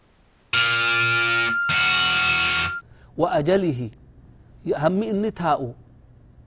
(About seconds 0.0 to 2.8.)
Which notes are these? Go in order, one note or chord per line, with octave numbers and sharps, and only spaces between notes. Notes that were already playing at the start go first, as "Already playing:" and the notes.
A#2 F6
E2 F#4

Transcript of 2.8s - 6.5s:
وأجله هم إني تاؤ